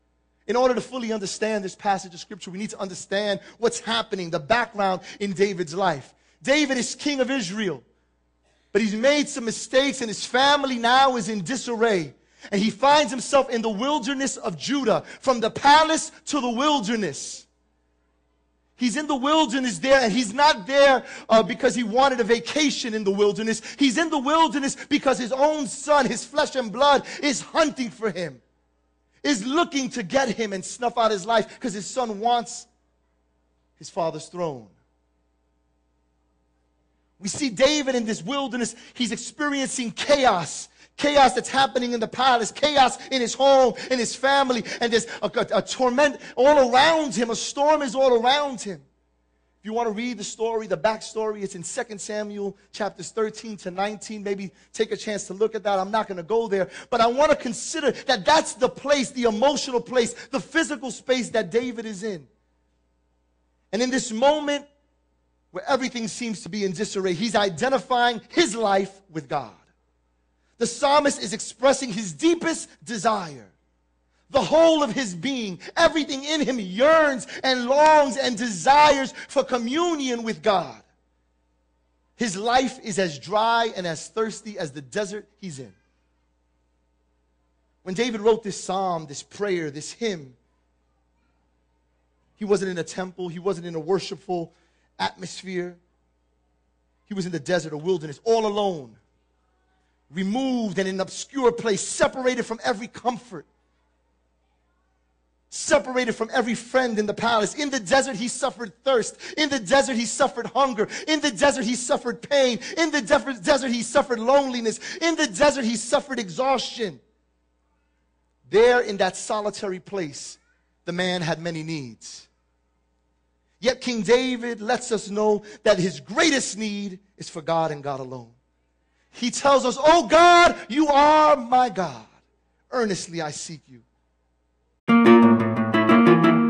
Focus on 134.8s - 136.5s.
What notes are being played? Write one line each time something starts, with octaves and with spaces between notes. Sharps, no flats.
A#3
A#3 F4
A2
A2
A2
A2 E4
A#3 E4
E3 F4
A#3 E4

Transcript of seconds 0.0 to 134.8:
In order to fully understand this passage of scripture, we need to understand what's happening, the background in David's life. David is king of Israel, but he's made some mistakes and his family now is in disarray. And he finds himself in the wilderness of Judah, from the palace to the wilderness. He's in the wilderness there, and he's not there uh, because he wanted a vacation in the wilderness. He's in the wilderness because his own son, his flesh and blood, is hunting for him, is looking to get him and snuff out his life because his son wants his father's throne. We see David in this wilderness. He's experiencing chaos, chaos that's happening in the palace, chaos in his home, in his family, and there's a, a, a, torment all around him. A storm is all around him. If you want to read the story, the backstory, it's in 2 Samuel chapters 13 to 19. Maybe take a chance to look at that. I'm not going to go there, but I want to consider that that's the place, the emotional place, the physical space that David is in. And in this moment where everything seems to be in disarray, he's identifying his life with God. The psalmist is expressing his deepest desire. The whole of his being, everything in him yearns and longs and desires for communion with God. His life is as dry and as thirsty as the desert he's in. When David wrote this psalm, this prayer, this hymn, he wasn't in a temple, he wasn't in a worshipful atmosphere. He was in the desert or wilderness, all alone removed and in an obscure place, separated from every comfort, separated from every friend in the palace. In the desert, he suffered thirst. In the desert, he suffered hunger. In the desert, he suffered pain. In the de- desert, he suffered loneliness. In the desert, he suffered exhaustion. There in that solitary place, the man had many needs. Yet King David lets us know that his greatest need is for God and God alone. He tells us, Oh God, you are my God. Earnestly I seek you.